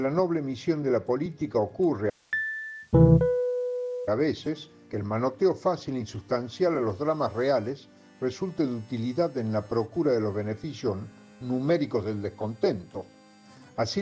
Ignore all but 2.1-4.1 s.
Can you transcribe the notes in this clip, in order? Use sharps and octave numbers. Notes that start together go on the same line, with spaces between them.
A6
D2 C3 D#3 E3
B4